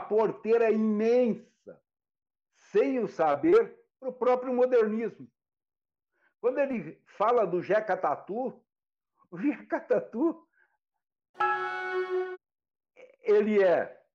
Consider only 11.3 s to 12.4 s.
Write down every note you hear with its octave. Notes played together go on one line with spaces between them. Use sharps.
F#4 G#5 E6